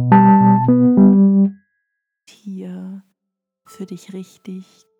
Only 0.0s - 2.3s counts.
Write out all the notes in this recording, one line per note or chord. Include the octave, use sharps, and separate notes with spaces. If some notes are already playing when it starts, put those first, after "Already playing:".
Already playing: B2
G3 A5
B2
B3
G3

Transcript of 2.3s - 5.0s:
hier für dich richtig